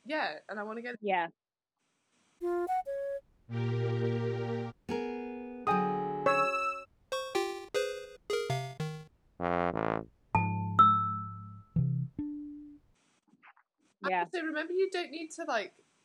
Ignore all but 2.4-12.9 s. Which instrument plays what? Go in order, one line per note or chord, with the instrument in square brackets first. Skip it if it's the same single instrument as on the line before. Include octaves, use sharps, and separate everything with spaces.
[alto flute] F4
F#5
C#5
[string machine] A#2 G4 A#4
[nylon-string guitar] B3 G#4 A#4
[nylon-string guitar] D3 F#3 [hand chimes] G#4 G#5 [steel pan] G5 D#6
[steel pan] C#5 [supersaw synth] E6
[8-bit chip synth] C5 C#6
F4 G4 G5
G#4 B4 C5
G#4 A#4
C3 F5
D#3
[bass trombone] F2
A1
[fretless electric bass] G#2 F3 [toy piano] A5
[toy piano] E6
[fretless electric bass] C3 E3
D4